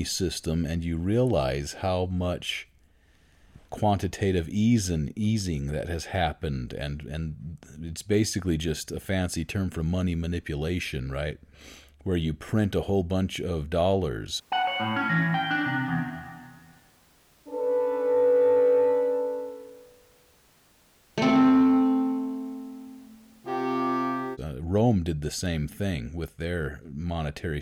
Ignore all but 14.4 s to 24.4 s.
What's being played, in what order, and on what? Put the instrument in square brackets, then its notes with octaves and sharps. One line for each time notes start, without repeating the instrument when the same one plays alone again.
[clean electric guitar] F#5
C#5
A2
C#4
E3
G5
D4
C3
E2
[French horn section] C#4 D4 A4 B4
[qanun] A3 C4
[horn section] C3 F4 G4